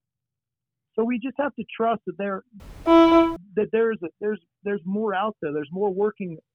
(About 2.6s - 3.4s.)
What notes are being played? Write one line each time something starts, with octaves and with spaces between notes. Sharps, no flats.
E4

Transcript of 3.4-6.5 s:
that there's, a, there's, there's more out there. There's more working